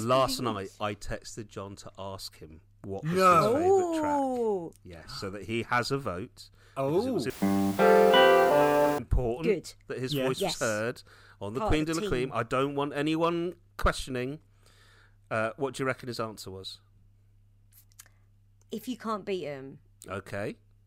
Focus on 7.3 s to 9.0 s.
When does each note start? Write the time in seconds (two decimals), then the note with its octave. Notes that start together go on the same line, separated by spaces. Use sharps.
7.42 G2
7.79 F3 G3 A4
8.14 C4 G4 B4
8.51 D3 D4